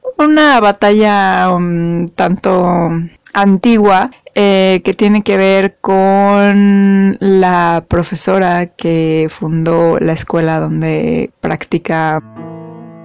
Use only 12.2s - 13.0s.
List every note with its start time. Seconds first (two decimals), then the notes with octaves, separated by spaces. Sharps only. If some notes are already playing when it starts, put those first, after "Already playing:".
Already playing: A2
12.36 E3 A#3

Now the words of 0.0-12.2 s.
una batalla um, tanto antigua eh, que tiene que ver con la profesora que fundó la escuela donde practica